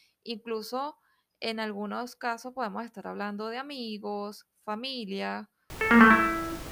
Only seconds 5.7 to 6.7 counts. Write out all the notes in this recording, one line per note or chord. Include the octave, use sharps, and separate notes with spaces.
A4
A#3
A3
E4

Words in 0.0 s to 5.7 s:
incluso en algunos casos podemos estar hablando de amigos, familia,